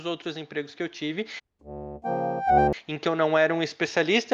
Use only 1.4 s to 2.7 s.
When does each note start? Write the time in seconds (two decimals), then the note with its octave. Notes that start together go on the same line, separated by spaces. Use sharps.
1.62 D2
2.04 C#3 F3 A#3 G5
2.47 D2 F#5
2.57 G5